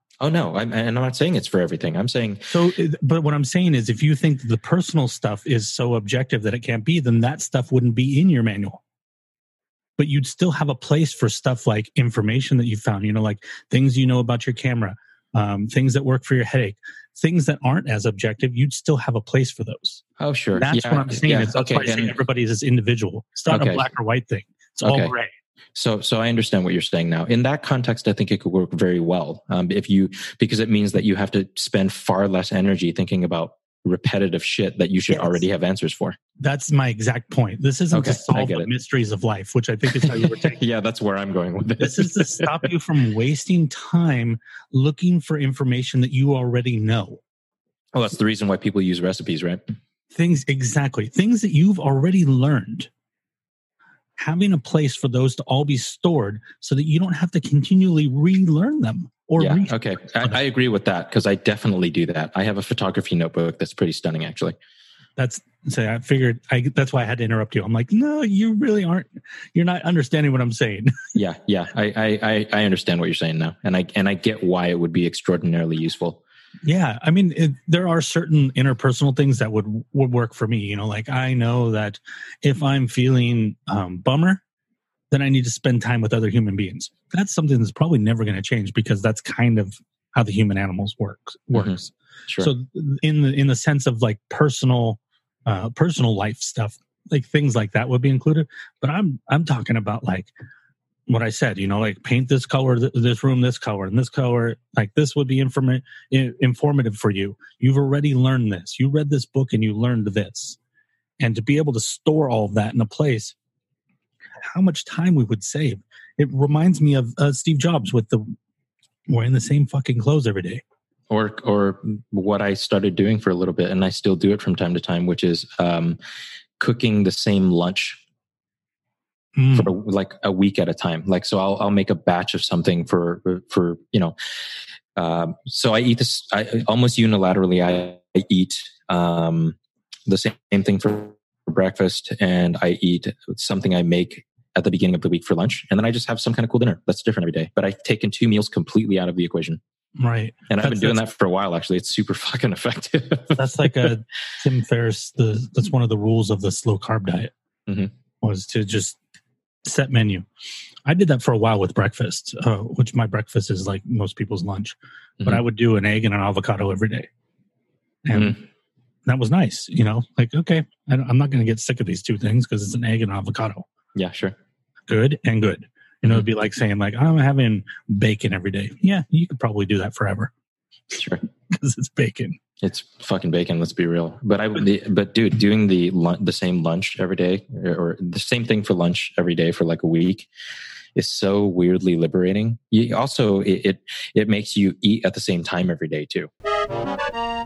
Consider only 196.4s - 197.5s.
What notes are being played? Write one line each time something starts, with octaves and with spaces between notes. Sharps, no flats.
G#4 D#5 E5
A#2 C#3 G3
G3 B3 C#4
B4 C#5 D5 A5
A#3 A#5